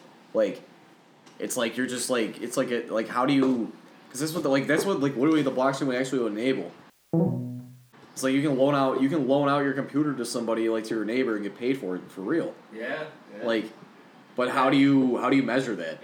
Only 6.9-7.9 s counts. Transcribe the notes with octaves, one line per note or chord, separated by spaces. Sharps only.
E3
F#3
B2